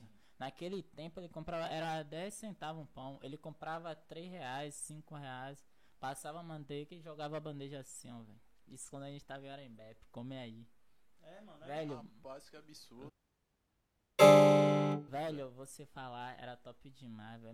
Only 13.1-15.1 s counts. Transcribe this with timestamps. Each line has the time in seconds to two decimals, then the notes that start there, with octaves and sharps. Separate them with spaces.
14.19 D3 G3 G#4 A4 C5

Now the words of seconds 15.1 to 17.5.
Velho, você falar era top demais, velho.